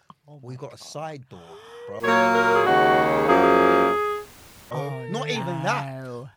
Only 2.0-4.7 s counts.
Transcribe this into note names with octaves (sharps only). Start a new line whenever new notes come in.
A#2 F#3 A#3 C#5
A#4
G#4
D#2 C#3 G#3 F#4
F#2 F3 A#3 G#4
F#4
G#4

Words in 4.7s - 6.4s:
Oh Not even that. No.